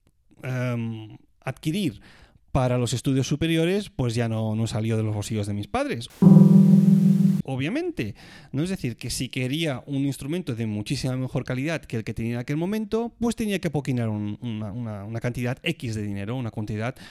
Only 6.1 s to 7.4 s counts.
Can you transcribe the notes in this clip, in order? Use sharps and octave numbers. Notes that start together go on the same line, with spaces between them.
D#3 F3 G3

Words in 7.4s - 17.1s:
obviamente. ¿no? Es decir, que si quería un instrumento de muchísima mejor calidad que el que tenía en aquel momento, pues tenía que apoquinar un, una, cantidad X de dinero, una cantidad